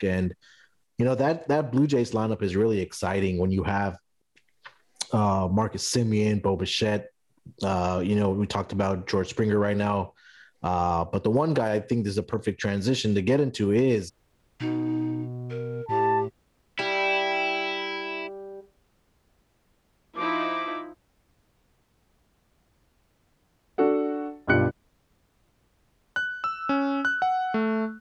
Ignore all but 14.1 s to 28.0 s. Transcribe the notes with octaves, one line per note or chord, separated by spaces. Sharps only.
B2 D#4
A#4
A2 G4 A5
G3 E4 G4
F3 D#4 E4 D6
D4 F#4 A4 F#5
B1 G2 F4 G4 F#6 C#7
F#6
E6
C#4
F#6
F#5
A3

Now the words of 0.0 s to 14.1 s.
And you know that that Blue Jays lineup is really exciting when you have uh, Marcus Semien, Bo Bichette. Uh, you know, we talked about George Springer right now. Uh, but the one guy I think is a perfect transition to get into is